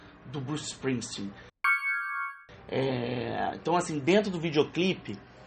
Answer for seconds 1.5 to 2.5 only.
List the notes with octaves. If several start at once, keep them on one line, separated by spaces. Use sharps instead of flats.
C#6 D6 F6 G6 G#6 C#7